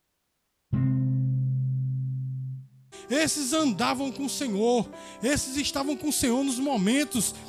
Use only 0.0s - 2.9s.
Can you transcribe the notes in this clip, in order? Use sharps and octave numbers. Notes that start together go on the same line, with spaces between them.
C3 G#3 A3 C4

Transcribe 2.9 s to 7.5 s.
Esses andavam com o Senhor, esses estavam com o Senhor nos momentos